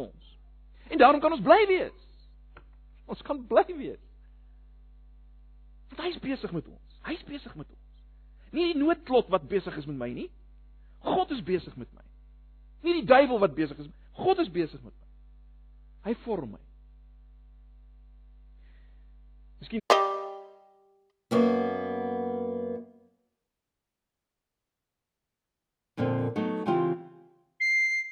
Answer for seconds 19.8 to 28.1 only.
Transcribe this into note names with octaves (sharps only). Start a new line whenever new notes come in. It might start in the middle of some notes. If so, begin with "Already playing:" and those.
G3 G4 D#5
F#2 A#3 B3
F2 A#2 D3 A#3 C4
F#3 A3 B3 D#4
C#3 E3 C4 E4 F4 G4
C7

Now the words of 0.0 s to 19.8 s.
ons. En daarom kan ons bly wees. Ons kan bly wees. Want hy's besig met ons. Hy's besig met ons. Nie die noodklot wat besig is met my nie. God is besig met my. Nie die duiwel wat besig is. God is besig met my. Hy vorm my. Miskien